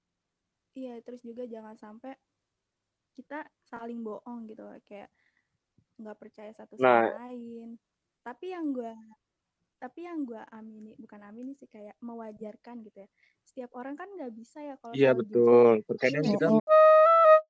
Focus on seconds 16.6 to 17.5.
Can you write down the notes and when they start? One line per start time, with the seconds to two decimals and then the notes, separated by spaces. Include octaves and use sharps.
16.70 D#5
17.06 E5
17.25 D#5